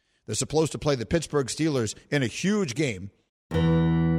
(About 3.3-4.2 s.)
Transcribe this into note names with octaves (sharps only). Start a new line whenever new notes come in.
E2 E3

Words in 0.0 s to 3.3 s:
They're supposed to play the Pittsburgh Steelers in a huge game